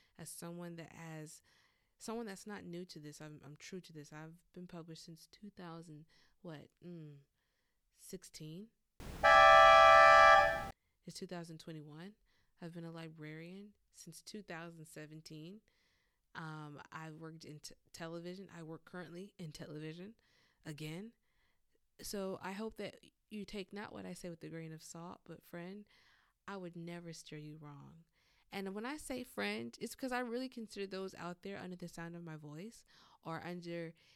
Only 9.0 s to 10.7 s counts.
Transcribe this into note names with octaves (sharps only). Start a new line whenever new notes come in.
D5 E5 G5 G#5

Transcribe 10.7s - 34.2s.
It's 2021. I've been a librarian since 2017. Um, I've worked in t- television. I work currently in television again. So I hope that you take not what I say with a grain of salt, but friend, I would never steer you wrong. And when I say friend, it's because I really consider those out there under the sound of my voice or under